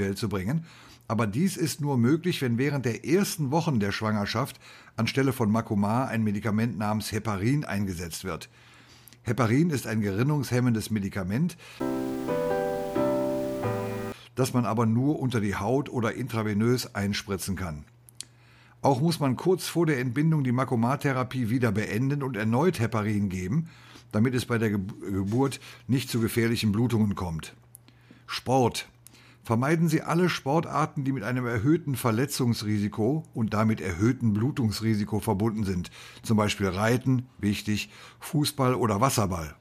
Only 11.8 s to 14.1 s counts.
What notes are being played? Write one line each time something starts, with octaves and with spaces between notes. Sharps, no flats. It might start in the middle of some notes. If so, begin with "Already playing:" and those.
Already playing: C3 G3 C4 E4
E3 B3 D4 B4
G4
C3 G3 D4 E4
A2 G3 B3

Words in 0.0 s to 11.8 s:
Welt zu bringen, aber dies ist nur möglich, wenn während der ersten Wochen der Schwangerschaft anstelle von Makomar ein Medikament namens Heparin eingesetzt wird. Heparin ist ein gerinnungshemmendes Medikament,